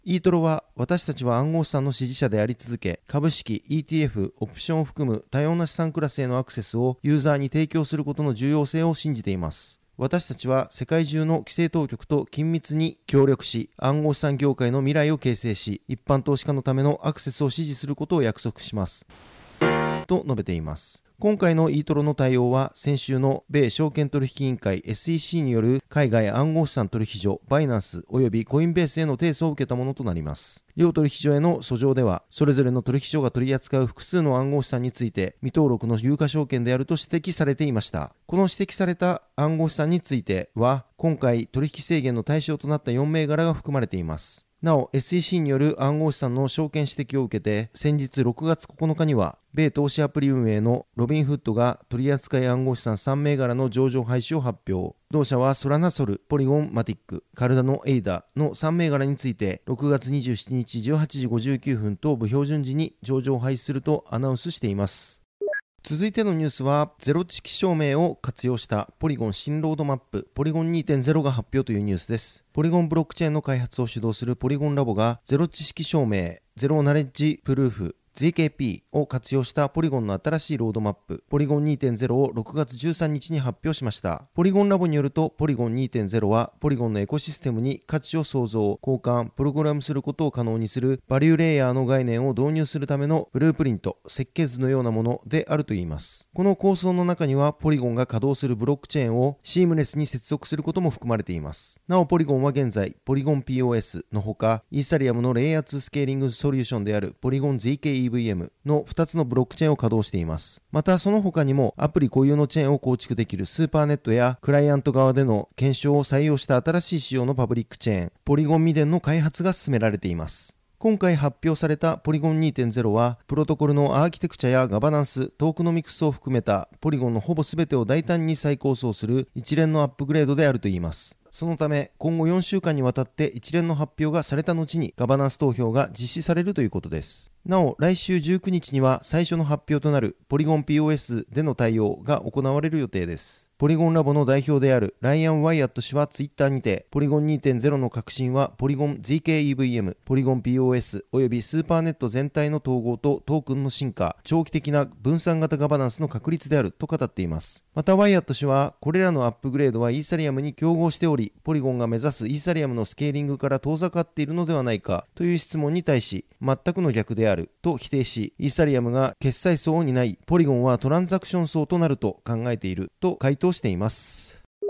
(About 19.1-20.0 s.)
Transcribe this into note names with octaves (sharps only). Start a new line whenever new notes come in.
D#2 D#3 A#3 F4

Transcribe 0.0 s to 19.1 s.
イートロは、私たちは暗号資産の支持者であり続け、株式、ETF、オプションを含む多様な資産クラスへのアクセスをユーザーに提供することの重要性を信じています。私たちは世界中の規制当局と緊密に協力し、暗号資産業界の未来を形成し、一般投資家のためのアクセスを支持することを約束します。